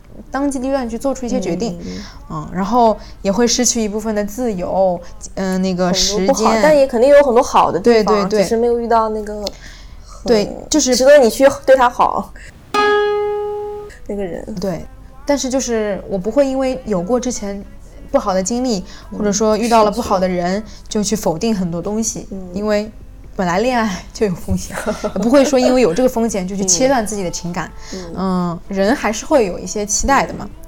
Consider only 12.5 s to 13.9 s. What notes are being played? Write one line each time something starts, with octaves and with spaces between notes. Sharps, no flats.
G#4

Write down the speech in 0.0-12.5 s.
当机立断去做出一些决定，嗯然后也会失去一部分的自由，嗯、那个时间但，也肯定有很多好的地对方，对对只是没有遇到那个对，就是值得你去对他好